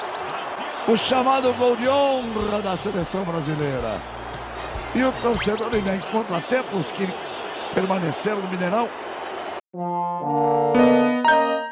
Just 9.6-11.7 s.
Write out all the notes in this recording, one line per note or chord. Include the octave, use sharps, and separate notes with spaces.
F3
D3 A#3
B3 D#5
A#3 C#4 D#5 A#5 G6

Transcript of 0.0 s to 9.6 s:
O chamado gol de honra da seleção brasileira. E o torcedor ainda encontra tempos que permaneceram no Mineirão,